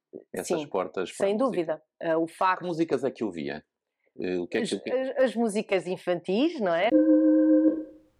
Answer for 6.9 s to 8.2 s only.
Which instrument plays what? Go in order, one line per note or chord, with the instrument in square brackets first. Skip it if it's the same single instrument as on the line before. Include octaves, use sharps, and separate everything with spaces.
[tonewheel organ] D#4 C5